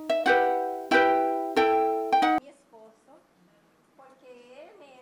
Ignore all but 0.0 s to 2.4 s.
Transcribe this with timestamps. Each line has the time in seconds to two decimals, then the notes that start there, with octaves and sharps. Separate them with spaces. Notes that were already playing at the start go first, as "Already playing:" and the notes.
Already playing: D#4
0.10 E5
0.26 E4 G4 B4 F#5
0.91 E4 G4 B4 G5
1.56 E4 A4 G5
2.13 G5
2.22 D#4 F#5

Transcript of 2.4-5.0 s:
mi esposo porque él me